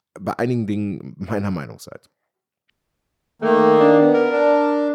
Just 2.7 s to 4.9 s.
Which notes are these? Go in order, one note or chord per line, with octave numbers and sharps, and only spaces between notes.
D#3 A3 A#3
D4
B3
A#4
D4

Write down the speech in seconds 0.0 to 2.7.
bei einigen Dingen meiner Meinung seid.